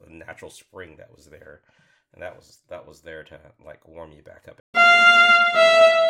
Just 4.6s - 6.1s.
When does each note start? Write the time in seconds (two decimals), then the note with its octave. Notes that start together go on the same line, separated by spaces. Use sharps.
4.76 F5
5.56 E5